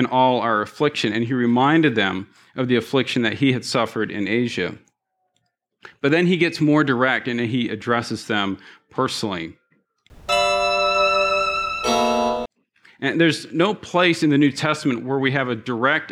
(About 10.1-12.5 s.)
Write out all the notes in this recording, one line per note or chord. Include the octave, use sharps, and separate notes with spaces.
G3 F5 B5 E6
B2 A#3 E4 A4